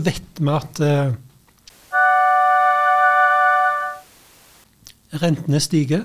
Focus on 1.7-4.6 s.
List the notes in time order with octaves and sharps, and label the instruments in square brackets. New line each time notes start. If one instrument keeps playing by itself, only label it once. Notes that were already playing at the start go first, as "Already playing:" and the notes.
[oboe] D5 [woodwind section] F#5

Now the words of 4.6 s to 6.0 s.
rentene stiger.